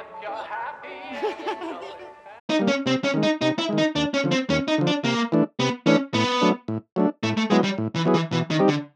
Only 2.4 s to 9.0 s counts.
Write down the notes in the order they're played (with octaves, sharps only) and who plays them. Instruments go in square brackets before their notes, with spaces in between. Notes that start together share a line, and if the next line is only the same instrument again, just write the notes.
[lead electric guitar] D#4
[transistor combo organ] G3 A#3
[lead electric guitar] C#4
[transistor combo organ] C3 [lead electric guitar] C4
[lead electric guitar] C#4
[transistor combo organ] D#3 G#3
[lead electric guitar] D#4
[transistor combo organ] C3 [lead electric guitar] D#4
[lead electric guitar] E4
[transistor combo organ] D#3 G#3
[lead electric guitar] D#4
[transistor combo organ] D#2 [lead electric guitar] D4
[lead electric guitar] C#4
[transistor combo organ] D3 F3
[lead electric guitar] C4
[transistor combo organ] D#2 [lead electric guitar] C#4
[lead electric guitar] D#4
[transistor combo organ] D3 F3
[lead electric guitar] D4
[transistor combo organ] C3 [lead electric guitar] A#3
[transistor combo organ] E3 A3 D4
[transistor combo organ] C3 [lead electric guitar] B3
[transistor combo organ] E3 A3 D4 [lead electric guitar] C#4
[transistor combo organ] A2 [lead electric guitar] B3
[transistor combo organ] F#3 A3 D4
A2
F#3 A3 D4
[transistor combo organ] A2 [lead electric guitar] A3
[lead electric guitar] A3
[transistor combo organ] F#3 B3 E4 G#4 [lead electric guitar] G#3
[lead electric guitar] G3
[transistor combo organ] A2
[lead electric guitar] E3
[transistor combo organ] F#3 B3 E4 G#4
[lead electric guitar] E3
[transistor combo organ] B2 [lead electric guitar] E3
[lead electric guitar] D#3
[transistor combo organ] G3 C4 D#4 G4
[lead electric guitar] D3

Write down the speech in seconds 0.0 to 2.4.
If you're happy and you know it.